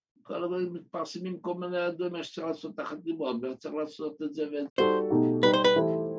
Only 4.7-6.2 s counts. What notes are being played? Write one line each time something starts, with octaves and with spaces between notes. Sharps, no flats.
G3 D#4 F#4 A4 C5
B2 A3 D#4 G4
G3 D#4 G4 B4
C5
B4
E3 A3 E4 G4 C5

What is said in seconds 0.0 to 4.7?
כל הזמן מתפרסמים כל מיני אדומים שצריך לעשות תחת לימוד, וצריך לעשות את זה ואת